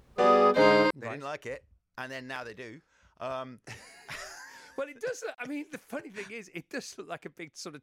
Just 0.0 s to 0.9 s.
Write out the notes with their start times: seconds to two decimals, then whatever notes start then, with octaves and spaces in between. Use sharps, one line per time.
0.18 G3 B3 F#4 G#4 D5
0.56 G#2 D3 G#3 D#4 C5 D#5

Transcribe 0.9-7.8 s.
They Right. didn't like it, and then now they do. Um, well, it does. Look, I mean, the funny thing is, it does look like a big sort of